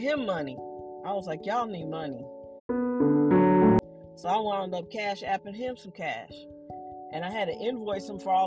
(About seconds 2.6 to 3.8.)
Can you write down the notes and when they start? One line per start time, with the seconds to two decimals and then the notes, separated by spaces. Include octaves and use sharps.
2.69 B3
3.00 D3
3.31 F#3
3.62 A2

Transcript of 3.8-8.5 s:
So I wound up cash apping him some cash. And I had to invoice him for all